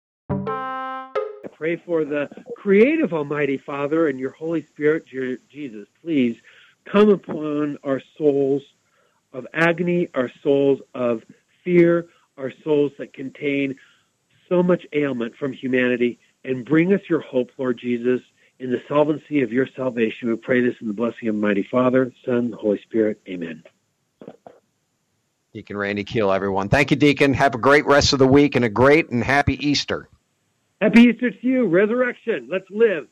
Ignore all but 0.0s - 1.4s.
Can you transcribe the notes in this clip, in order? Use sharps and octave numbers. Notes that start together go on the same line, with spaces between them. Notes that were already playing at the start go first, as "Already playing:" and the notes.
G2 C#3 G3
C4 A4
G#4 A4 C5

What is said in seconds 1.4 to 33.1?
I pray for the creative Almighty Father and your Holy Spirit, Jesus. Please come upon our souls of agony, our souls of fear, our souls that contain so much ailment from humanity and bring us your hope, Lord Jesus, in the solvency of your salvation. We pray this in the blessing of Mighty Father, Son, Holy Spirit. Amen. Deacon Randy Keil, everyone. Thank you, Deacon. Have a great rest of the week and a great and happy Easter. Happy Easter to you. Resurrection. Let's live.